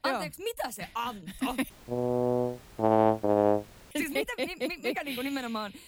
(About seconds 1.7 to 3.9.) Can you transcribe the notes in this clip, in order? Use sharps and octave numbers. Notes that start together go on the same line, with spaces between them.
B2
A2
G#2